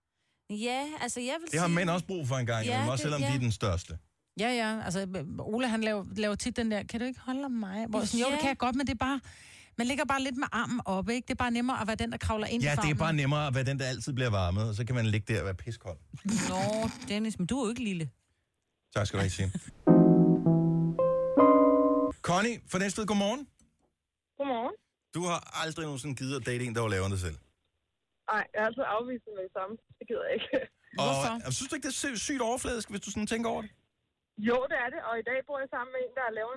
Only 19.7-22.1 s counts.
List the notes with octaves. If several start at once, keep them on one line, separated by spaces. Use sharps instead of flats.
E3 F3 A3 C4 D#4 F#4
E3
C5
C#4 D4 B4 D#5 C6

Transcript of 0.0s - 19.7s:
Ja, altså jeg vil Det har sige... mænd også brug for en gang, Ja, ja, også det- selvom ja. de er den største. Ja, ja. Altså, Ole, han laver, laver tit den der, kan du ikke holde om mig? Hvor, sådan, jo, Ja. det kan jeg godt, men det er bare... Man ligger bare lidt med armen oppe, ikke? Det er bare nemmere at være den, der kravler ind i Ja, det er bare nemmere at være den, der altid bliver varmet, og så kan man ligge der og være piskold. Nå, Dennis, men du er jo ikke lille. Tak skal du have, sige.